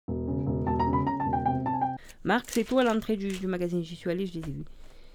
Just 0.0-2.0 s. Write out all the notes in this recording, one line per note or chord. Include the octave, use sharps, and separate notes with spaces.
E1
C#3
E1
E1 A5
A#5
C#3
B5
C#3 A#5
A5
E1
G5
C3 G5
C3 A5
G#5
G5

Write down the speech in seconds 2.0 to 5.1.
marques. C'est tout à l'entrée du, magasin. J'y suis allée, je les ai vus.